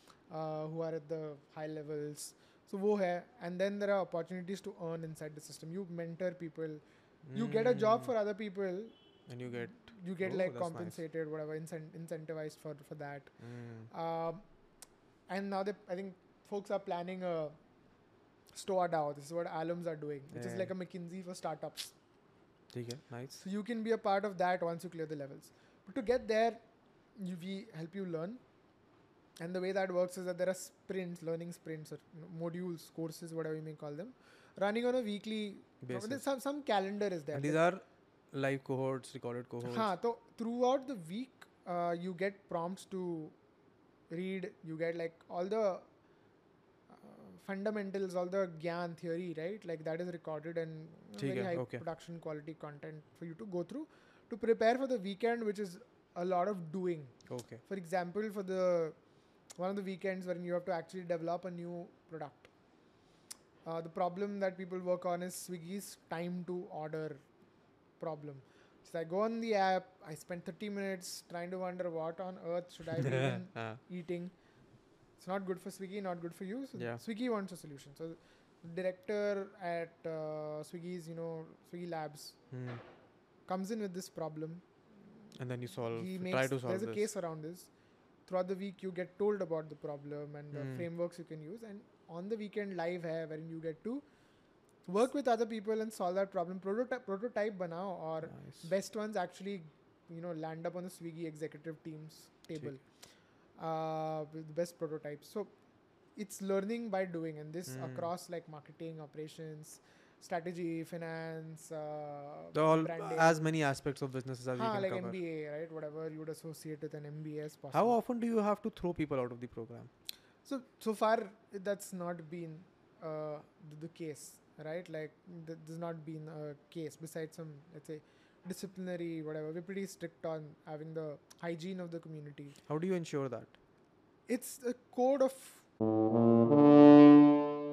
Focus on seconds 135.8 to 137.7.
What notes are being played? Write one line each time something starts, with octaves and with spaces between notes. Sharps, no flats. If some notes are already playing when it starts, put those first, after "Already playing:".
Already playing: A2
A#2
D3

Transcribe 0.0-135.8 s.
Uh, who are at the high levels. So wo hai. And then there are opportunities to earn inside the system. You mentor people. You get a job for other people. And you get you get oh, like compensated nice. whatever incent- incentivized for for that. Mm. um, and now they i think folks are planning a Stoa DAO. this is what alums are doing which yeah. is like a mckinsey for startups. okay nice. So you can be a part of that once you clear the levels. But to get there you, we help you learn and the way that works is that there are sprints, learning sprints or modules, courses, whatever you may call them, running on a weekly basis. Some, some calendar is there. And these are live cohorts, recorded cohorts. Haan, so throughout the week, uh, you get prompts to read, you get like all the uh, fundamentals, all the Gyan theory, right? Like that is recorded and very high okay. production quality content for you to go through to prepare for the weekend, which is a lot of doing. Okay. For example, for the one of the weekends when you have to actually develop a new product. Uh, the problem that people work on is Swiggy's time to order problem. So I go on the app, I spend 30 minutes trying to wonder what on earth should I be Uh, eating. It's not good for Swiggy, not good for you. So Yeah. Swiggy wants a solution. So the director at uh, Swiggy's, you know, Swiggy Labs hmm. comes in with this problem. And then you solve. he try makes to solve there's a case around this. Throughout the week, you get told about the problem and the Hmm. frameworks you can use. And on the weekend, live hai, wherein you get to work with other people and solve that problem. Prototype, prototype banao or Nice. best ones actually, you know, land up on the Swiggy executive team's table uh, with the best prototypes. So it's learning by doing, and this Hmm. across like marketing, operations, strategy, finance, uh, They're all branding. as many aspects of businesses as Haan, you can like cover. MBA, right? Whatever you would associate with an MBA as possible. How often do you have to throw people out of the program? So so far, that's not been uh, the, the case, right? Like th- there's not been a case besides some let's say disciplinary whatever. We're pretty strict on having the hygiene of the community. How do you ensure that? It's a code of